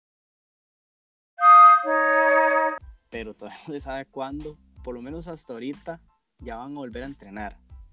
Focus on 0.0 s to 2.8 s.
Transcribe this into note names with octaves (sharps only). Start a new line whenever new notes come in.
F5 D#6 G6
D#4 C#5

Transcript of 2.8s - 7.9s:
pero todavía no se sabe cuándo, por lo menos hasta ahorita ya van a volver a entrenar.